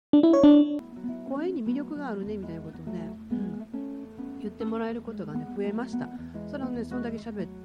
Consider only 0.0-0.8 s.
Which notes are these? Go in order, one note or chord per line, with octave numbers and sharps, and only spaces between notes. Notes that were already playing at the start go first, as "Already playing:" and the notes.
D4
E4
C#5
D4